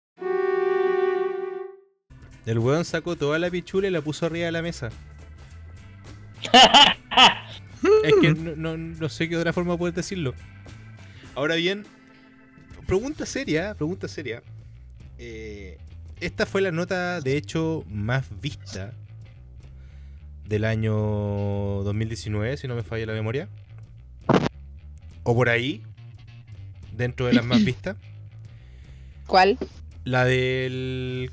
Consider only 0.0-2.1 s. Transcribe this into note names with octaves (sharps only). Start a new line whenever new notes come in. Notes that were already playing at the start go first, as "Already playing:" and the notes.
F#4 G4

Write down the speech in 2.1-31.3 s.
El weón sacó toda la pichula y la puso arriba de la mesa. es que no, no- no sé qué otra forma poder decirlo. Ahora bien, pregunta seria, pregunta seria. Eh, esta fue la nota, de hecho, más vista del año 2019, si no me falla la memoria. O por ahí, dentro de las más vistas. ¿Cuál? La del.